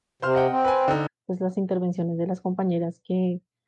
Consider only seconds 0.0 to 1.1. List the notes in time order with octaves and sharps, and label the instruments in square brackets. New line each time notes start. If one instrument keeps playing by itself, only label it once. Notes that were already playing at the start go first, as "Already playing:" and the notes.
[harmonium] C3 [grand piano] C5 C6 F6
[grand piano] D#5 F#5 G5
[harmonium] C4
[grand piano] B4 G#5
D3 D#4